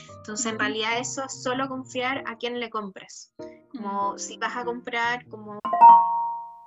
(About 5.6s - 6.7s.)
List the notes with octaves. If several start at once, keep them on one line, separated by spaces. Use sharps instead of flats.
C6
F5
A#5
C#6